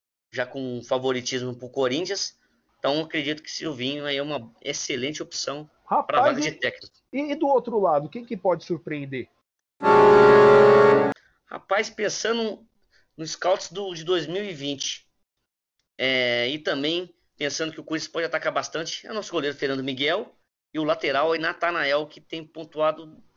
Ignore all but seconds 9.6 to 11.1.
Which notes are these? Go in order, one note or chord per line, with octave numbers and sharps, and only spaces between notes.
A2 C3 F#3 G#3 C#4 D4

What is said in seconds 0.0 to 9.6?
já com favoritismo pro Corinthians. Então acredito que Silvinho aí é uma excelente opção para vaga de técnico. E, e, do outro lado, quem que pode surpreender?